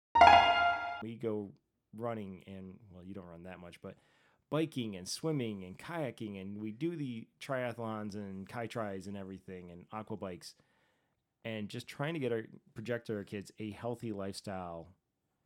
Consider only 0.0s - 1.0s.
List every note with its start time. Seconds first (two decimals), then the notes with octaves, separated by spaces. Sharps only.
0.15 A#5
0.21 F5
0.27 G#5
0.33 F5